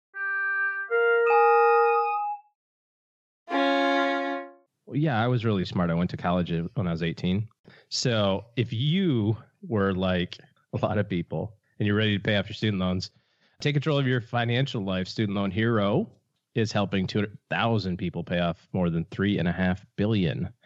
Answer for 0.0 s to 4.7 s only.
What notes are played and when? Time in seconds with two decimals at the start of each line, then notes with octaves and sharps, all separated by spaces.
0.15 G4
0.91 A#4 F5
1.27 G#5 D#6 E7
3.49 C#4 F4